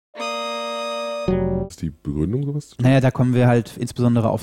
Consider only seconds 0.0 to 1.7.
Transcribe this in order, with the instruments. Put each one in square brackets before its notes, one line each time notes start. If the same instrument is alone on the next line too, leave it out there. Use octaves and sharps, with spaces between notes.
[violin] A#3 D#6 [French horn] D5
[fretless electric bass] F1 F#3 [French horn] G3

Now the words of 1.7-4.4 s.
ist die Begründung, sowas zu tun? Naja, da kommen wir halt insbesondere auf